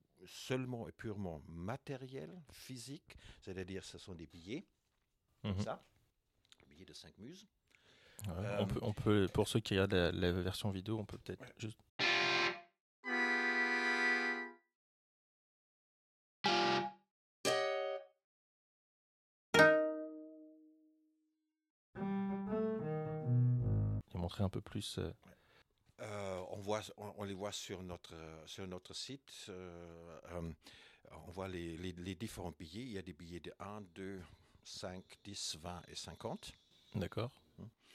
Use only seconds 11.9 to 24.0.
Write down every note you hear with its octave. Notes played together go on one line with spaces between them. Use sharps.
G3 F4
B3 F4 G4 G#4 B5
G3 F4 G#5
G4 C#5 D#5 F#5
D#4 A#4
G3
A3
D#3
B2
G#1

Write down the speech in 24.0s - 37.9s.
montrer un peu plus. on, voit, on, les voit sur notre, sur notre site. on voit les, les, les, différents billets. Il y a des billets de 1, 2, 5, 10, 20 et 50. D'accord.